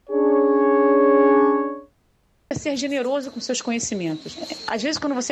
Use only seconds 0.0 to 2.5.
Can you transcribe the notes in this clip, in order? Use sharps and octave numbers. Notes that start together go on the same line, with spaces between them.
C#4 D4 G#4 C#5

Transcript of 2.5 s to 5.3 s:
é ser generoso com seus conhecimentos. Às vezes, quando você